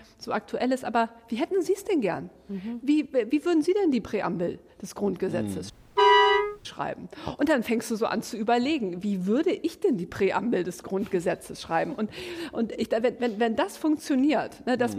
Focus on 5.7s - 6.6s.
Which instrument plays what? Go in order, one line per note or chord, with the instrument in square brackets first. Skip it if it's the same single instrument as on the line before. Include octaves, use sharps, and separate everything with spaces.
[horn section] G4 B5 [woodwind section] G#4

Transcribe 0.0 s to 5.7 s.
so aktuell ist, aber wie hätten Sie es denn gern? Mhm. Wie, wie würden Sie denn die Präambel des Grundgesetzes mhm.